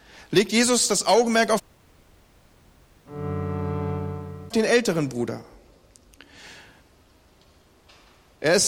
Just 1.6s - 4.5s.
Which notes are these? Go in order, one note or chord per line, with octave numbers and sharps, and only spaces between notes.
F#2 D3